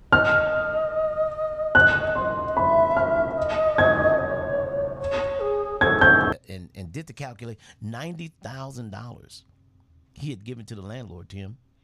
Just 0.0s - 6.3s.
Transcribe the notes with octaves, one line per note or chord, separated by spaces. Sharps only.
D#5 F6
F#6
C6
E5 B5
F6
D#5
G#6
C#5
C#5
G#4
A4 G#6
G6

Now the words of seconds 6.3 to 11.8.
and and did the calculate ninety thousand dollars he had given to the landlord, Tim,